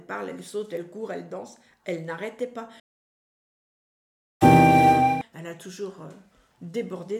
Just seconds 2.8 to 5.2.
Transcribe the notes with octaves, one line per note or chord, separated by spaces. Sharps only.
E2 C3 D#3 G5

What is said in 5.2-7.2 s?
Elle a toujours euh, débordé